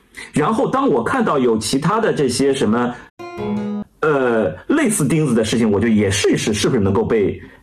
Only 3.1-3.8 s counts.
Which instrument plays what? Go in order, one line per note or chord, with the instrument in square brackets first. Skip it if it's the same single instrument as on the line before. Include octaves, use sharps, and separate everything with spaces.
[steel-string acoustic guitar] F4
[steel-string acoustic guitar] B2 [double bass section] G#3
[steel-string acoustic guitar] G#3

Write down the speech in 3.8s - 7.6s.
呃类似钉子的事情，我就也试一试，是不是能够被。